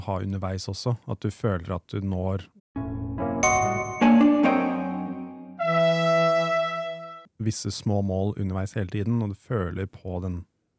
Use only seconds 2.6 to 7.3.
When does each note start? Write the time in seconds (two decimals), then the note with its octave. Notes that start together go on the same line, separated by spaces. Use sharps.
2.76 E1 A2 C#4
3.18 F#2 C3 A#3 C#4 E4
3.43 G1 C2 F#4 D#5 F#5 C6 C#7
3.62 A2 G3
4.01 A#3 D4 C#5 D5 G#5 A5
4.21 D4
4.43 F#2 C4 A#4 C#5 D#5 G5
5.61 E3 E5